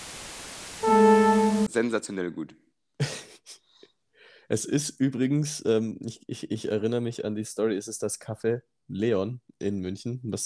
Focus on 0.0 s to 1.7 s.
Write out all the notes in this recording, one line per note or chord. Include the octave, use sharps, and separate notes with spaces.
G#3 A3 A4